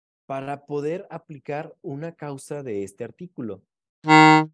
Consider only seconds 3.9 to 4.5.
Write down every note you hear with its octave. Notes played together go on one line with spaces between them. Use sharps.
D#3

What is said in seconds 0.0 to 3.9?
para poder aplicar una causa de este artículo?